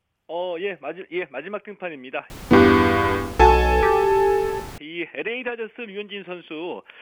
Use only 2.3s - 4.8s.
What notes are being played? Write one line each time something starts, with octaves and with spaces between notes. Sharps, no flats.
E2 G2 B3 G4 F#6
B1 F#4 A4 G#5 A5
G4